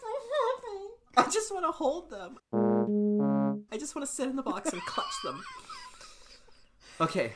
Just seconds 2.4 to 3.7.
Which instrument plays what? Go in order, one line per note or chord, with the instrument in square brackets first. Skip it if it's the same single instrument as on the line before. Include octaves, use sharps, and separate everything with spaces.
[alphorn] A#2 [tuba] G#3
[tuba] G#3
[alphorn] C#3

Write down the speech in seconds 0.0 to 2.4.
I just want to hold them.